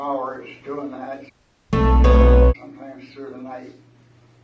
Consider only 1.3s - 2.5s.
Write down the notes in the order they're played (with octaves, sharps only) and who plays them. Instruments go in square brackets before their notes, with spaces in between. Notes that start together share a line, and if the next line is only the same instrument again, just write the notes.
[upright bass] B1 C4 [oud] A3
[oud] B3 C#5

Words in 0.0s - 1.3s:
hours doing that,